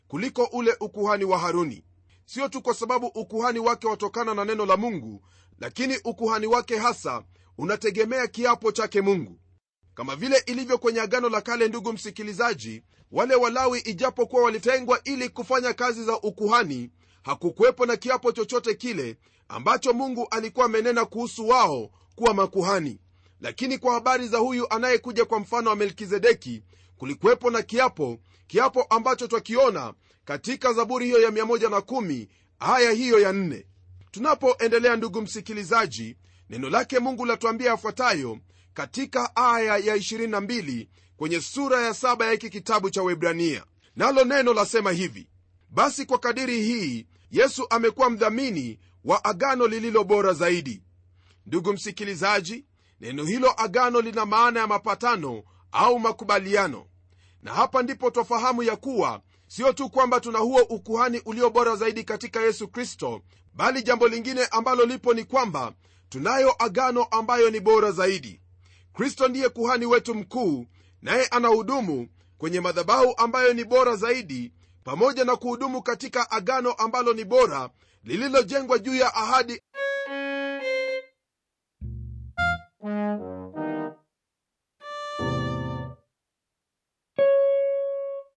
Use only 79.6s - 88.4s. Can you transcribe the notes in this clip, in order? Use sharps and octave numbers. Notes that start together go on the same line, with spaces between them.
C#5
C#4
C5
C#2 A#2
E2 G#2 E3 F5
G#3
F#2
D#3 E3 G3 A#3 B3 D#4
D5
E2 A2 C3
C#5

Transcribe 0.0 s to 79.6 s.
kuliko ule ukuhani wa haruni. Sio tu kwa sababu ukuhani wake watokana na neno la mungu lakini ukuhani wake hasa unategemea kiapo chake mungu. Kama vile ilivyo kwenye agano la kale ndugu msikilizaji wale walawi ijapokuwa walitengwa ili kufanya kazi za ukuhani hakukuwepo na kiapo chochote kile ambacho mungu alikuwa amenena kuhusu wao kuwa makuhani. Lakini kwa habari za huyu anayekuja kwa mfano wa melkizedeki kulikuwepo na kiapo kiapo ambacho twakiona katika zaburi hiyo ya 110 aya hiyo ya 4 tunapoendelea ndugu msikilizaji neno lake mungu latuambia yafuatayo katika aya ya 22 kwenye sura ya 7 ya hiki kitabu cha webrania nalo neno lasema hivi basi kwa kadiri hii yesu amekuwa mdhamini wa agano lililo bora zaidi. Ndugu msikilizaji neno hilo agano lina maana ya mapatano au makubaliano. Na hapa ndipo twafahamu ya kuwa sio tu kwamba tuna huo ukuhani ulio bora zaidi katika yesu kristo bali jambo lingine ambalo lipo ni kwamba tunayo agano ambayo ni bora zaidi. Kristo ndiye kuhani wetu mkuu naye anahudumu kwenye madhabahu ambayo ni bora zaidi pamoja na kuhudumu katika agano ambalo ni bora lililojengwa juu ya ahadi